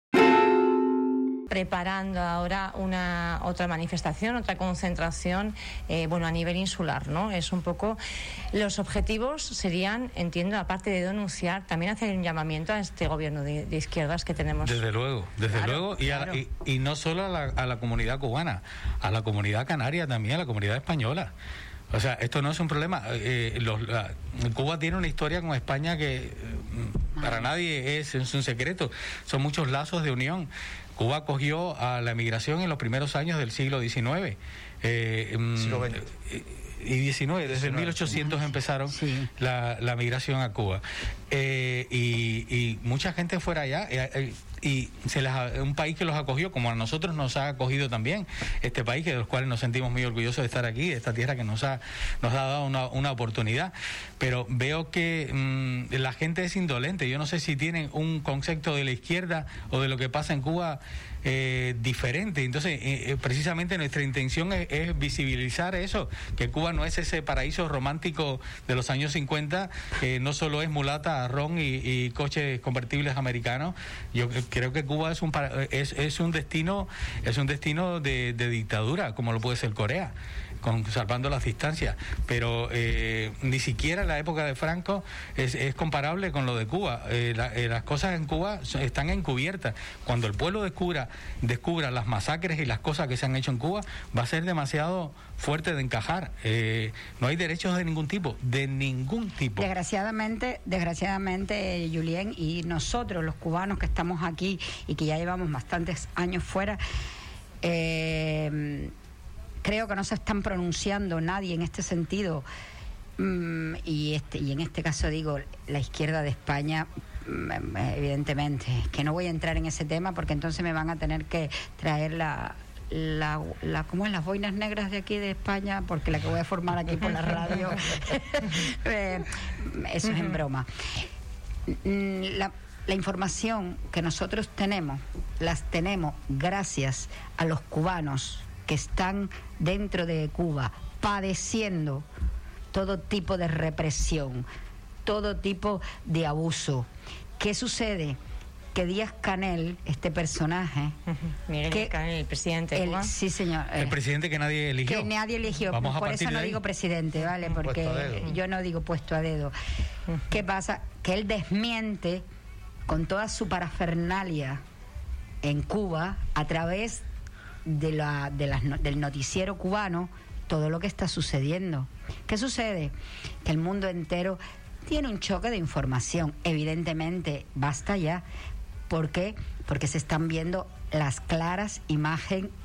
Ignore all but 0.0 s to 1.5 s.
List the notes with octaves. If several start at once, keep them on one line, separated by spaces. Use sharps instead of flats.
C4 F4 F#4 G#4 A4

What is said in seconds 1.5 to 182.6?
preparando ahora una otra manifestación, otra concentración, eh, bueno a nivel insular, ¿no? Es un poco los objetivos serían, entiendo, aparte de denunciar, también hacer un llamamiento a este gobierno de, izquierdas que tenemos. Desde luego, desde luego y, y, no solo a la, a la comunidad cubana, a la comunidad canaria también, a la comunidad española. O sea, esto no es un problema. Eh, Cuba tiene una historia con España que mm, para nadie es, es, un secreto. Son muchos lazos de unión. Cuba acogió a la emigración en los primeros años del siglo XIX. Eh, mm, y 19, desde el 1800 empezaron la, la, migración a Cuba. Eh, y, y, mucha gente fuera allá. Eh, y se les, un país que los acogió, como a nosotros nos ha acogido también, este país que de los cuales nos sentimos muy orgullosos de estar aquí, de esta tierra que nos ha, nos ha dado una, una oportunidad. Pero veo que mm, la gente es indolente. yo no sé si tienen un concepto de la izquierda o de lo que pasa en Cuba eh, diferente. Entonces, eh, eh, precisamente nuestra intención es, visibilizar eso, que Cuba no es ese paraíso romántico de los años 50, que no solo es mulata, ron y, coches convertibles americanos. Yo creo que Cuba es un es, es un destino es un destino de, de dictadura, como lo puede ser Corea con, salvando las distancias, pero eh, ni siquiera la época de Franco es, es comparable con lo de Cuba. Eh, eh, las cosas en Cuba están encubiertas. Cuando el pueblo descubra, descubra las masacres y las cosas que se han hecho en Cuba, va a ser demasiado fuerte de encajar. no hay derechos de ningún tipo, de ningún tipo. Desgraciadamente, desgraciadamente, Julien, y nosotros los cubanos que estamos aquí y que ya llevamos bastantes años fuera, eh, creo que no se están pronunciando nadie en este sentido. Mm, y, este, y en este caso digo, la izquierda de España, mm, evidentemente, que no voy a entrar en ese tema porque entonces me van a tener que traer la, la, la ¿cómo es? las boinas negras de aquí de España, porque la que voy a formar aquí por la radio, eh, eso es en broma. Mm, la, la información que nosotros tenemos, las tenemos gracias a los cubanos que están dentro de Cuba padeciendo todo tipo de represión, todo tipo de abuso. ¿Qué sucede? que Díaz Canel, este personaje. que, Canel, el presidente. de Cuba. sí, señor. El presidente que nadie eligió. Que nadie eligió. Por eso no digo presidente, ¿vale? Porque yo no digo puesto a dedo. ¿Qué pasa? Que él desmiente con toda su parafernalia en Cuba a través de la, de las, del noticiero cubano todo lo que está sucediendo. ¿Qué sucede? Que el mundo entero tiene un choque de información. Evidentemente, basta ya. ¿Por qué? Porque se están viendo las claras imagen,